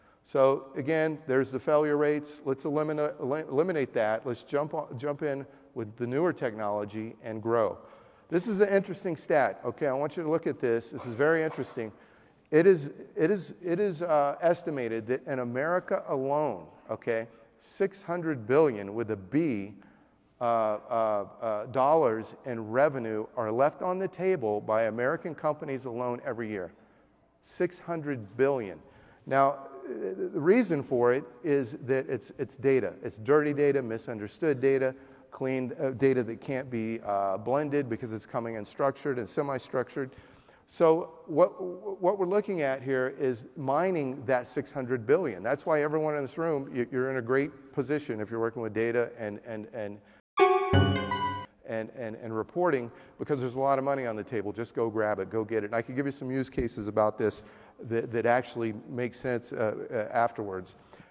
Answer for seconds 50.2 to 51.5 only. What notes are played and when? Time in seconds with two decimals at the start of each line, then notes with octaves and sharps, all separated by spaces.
50.37 F#4 G4 G#5 C#6 D6
50.73 G2 C#3 F#6
50.96 C5
51.11 B5